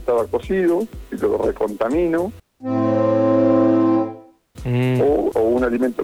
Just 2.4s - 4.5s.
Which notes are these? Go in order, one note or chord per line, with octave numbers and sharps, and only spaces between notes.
A2 C4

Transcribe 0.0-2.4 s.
estaba cocido y lo recontamino,